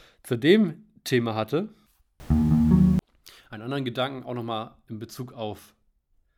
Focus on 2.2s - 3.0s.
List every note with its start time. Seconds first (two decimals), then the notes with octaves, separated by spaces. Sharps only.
2.30 D#2
2.51 D#2
2.71 F#3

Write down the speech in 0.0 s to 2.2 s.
zu dem Thema hatte.